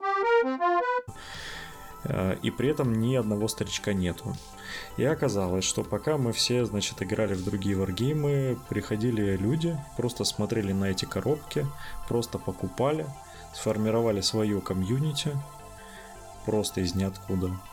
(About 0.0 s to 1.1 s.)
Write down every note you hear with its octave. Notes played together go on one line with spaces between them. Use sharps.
G4
A#4
C4
F4
B4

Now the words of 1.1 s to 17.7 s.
Э, и при этом ни одного старичка нету. И оказалось, что пока мы все, значит, играли в другие варгеймы, приходили люди, просто смотрели на эти коробки, просто покупали, сформировали свое комьюнити, просто из ниоткуда